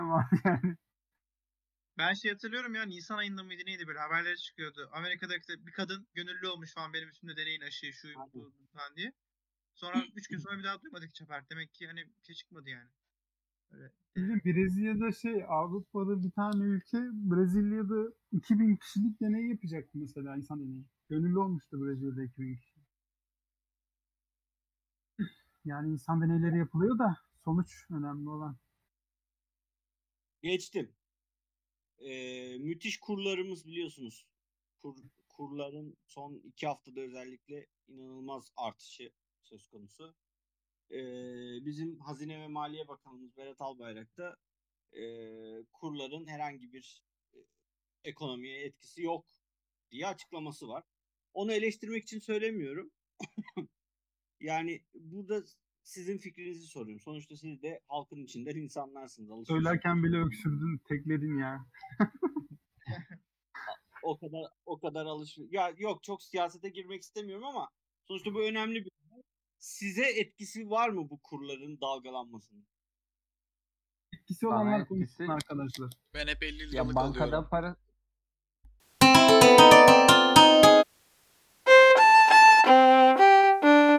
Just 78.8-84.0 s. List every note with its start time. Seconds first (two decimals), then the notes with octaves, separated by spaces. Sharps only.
79.01 C4
79.14 E4
79.28 A4
79.41 B3
79.58 D#4
79.71 D5
79.88 C4
80.08 F4
80.36 D#4
80.63 G#4
81.67 C5
81.97 A5
82.30 A5
82.66 C4
83.18 G4
83.63 D4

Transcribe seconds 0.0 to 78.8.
ama yani. Ben şey hatırlıyorum ya Nisan ayında mıydı neydi böyle haberleri çıkıyordu. Amerika'da işte bir kadın gönüllü olmuş falan benim üstümde deneyin aşıyı şu bu falan diye. Sonra 3 gün sonra bir daha duymadık haber. Demek ki hani bir şey çıkmadı yani. Öyle. Bilmiyorum, Brezilya'da şey Avrupa'da bir tane ülke Brezilya'da 2000 kişilik deney yapacaktı mesela insan deneyi. Gönüllü olmuştu Brezilya'da 2000 kişi. Yani insan deneyleri yapılıyor da sonuç önemli olan. Geçtim. E, müthiş kurlarımız biliyorsunuz. Kur, kurların son iki haftada özellikle inanılmaz artışı söz konusu. E, bizim Hazine ve Maliye Bakanımız Berat Albayrak da e, kurların herhangi bir e, ekonomiye etkisi yok diye açıklaması var. Onu eleştirmek için söylemiyorum. yani burada sizin fikrinizi soruyorum. Sonuçta siz de halkın içinden insanlarsınız. alışveriş Söylerken bile öksürdün, tekledin ya. o kadar o kadar alış ya yok çok siyasete girmek istemiyorum ama sonuçta bu önemli bir olay. Size etkisi var mı bu kurların dalgalanmasının? Etkisi Bana olanlar etkisi- konuşsun arkadaşlar. Ben hep 50 Ya liralık bankada alıyorum. para